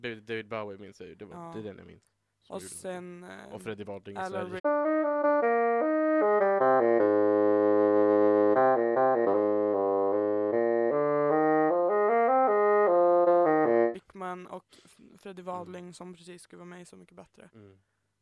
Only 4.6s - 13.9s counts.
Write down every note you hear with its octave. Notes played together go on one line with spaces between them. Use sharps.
D4
D#4
D4
D4
A#3
D#4
G#3
G3
C3
A#2
G#2
C3
A#2
C3
A#2
G2
G#2
G2
G#2
A#2
D3
D#3
F3
G#3
A#3
C4
G#3
F3
F3
D#3
A#2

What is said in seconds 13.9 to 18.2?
Rickman och Freddie Wadling som precis skulle vara med i Så mycket bättre. Mm.